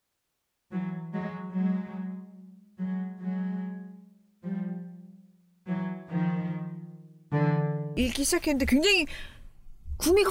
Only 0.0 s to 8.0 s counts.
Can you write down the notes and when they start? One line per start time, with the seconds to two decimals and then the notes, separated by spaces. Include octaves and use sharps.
0.72 E3 F#3
1.14 F#3 G#3
1.54 F#3 G#3
2.78 F#3 G#3
3.20 F#3 G#3
4.43 F3 G3
5.68 E3 F#3
6.09 D#3 F3
7.32 D3 E3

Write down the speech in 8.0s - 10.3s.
읽기 시작했는데 굉장히 구미가